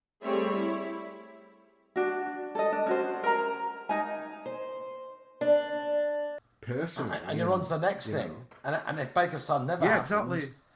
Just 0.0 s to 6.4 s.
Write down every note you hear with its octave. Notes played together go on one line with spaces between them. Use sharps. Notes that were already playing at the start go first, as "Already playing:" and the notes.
G3 A3 C4 G#4 C#5 E5
E4
D4 F#4
A4 D#5
D4
C#4 F#4 C5
A#4 A#5
D#4 G#5
C5
D4